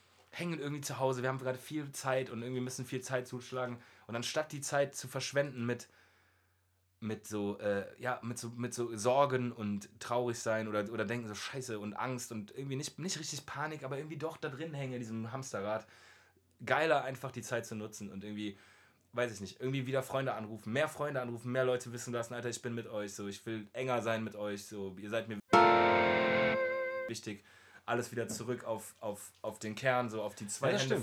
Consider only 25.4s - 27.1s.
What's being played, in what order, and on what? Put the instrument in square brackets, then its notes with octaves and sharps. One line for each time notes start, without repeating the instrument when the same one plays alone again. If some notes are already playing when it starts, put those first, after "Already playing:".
[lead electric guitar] A3 C4 [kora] F4 A4 [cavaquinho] A#4 D5 [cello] C5